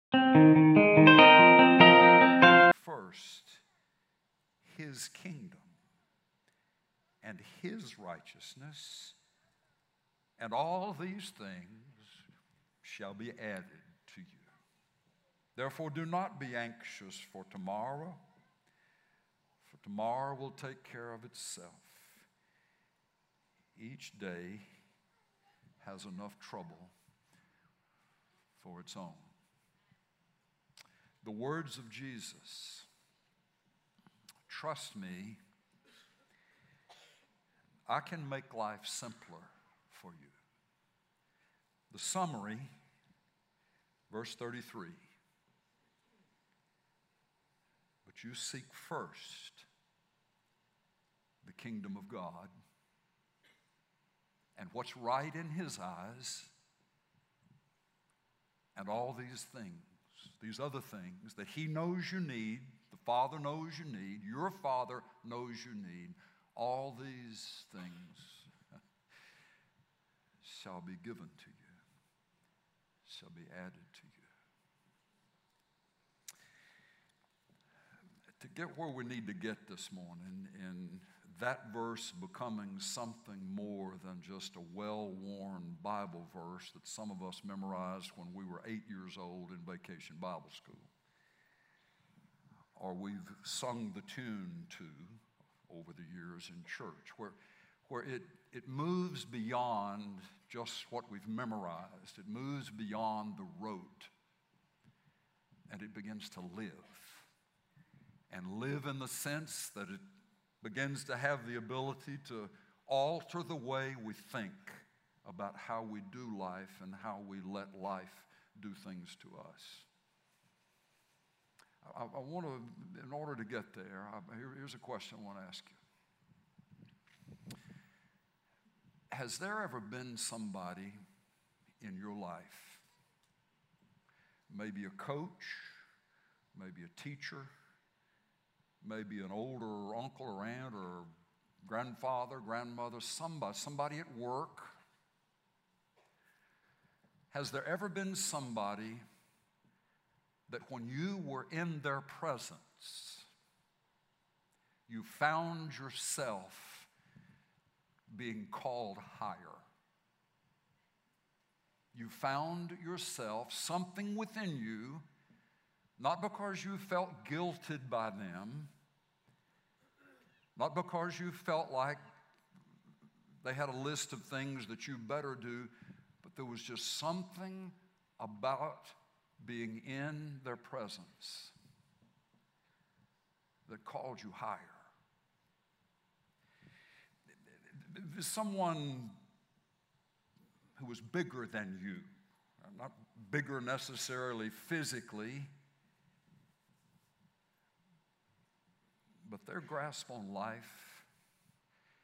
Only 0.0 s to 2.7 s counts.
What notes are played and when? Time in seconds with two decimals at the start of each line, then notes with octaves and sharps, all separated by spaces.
0.14 C4
0.35 D#3
0.56 D#3
0.76 G#3
0.97 D#3
1.07 C5
1.18 C4 A#4 D#5
1.39 F3
1.59 C4
1.80 F3 A#4 D#5
2.01 C4
2.21 C4
2.42 F3 C5 F5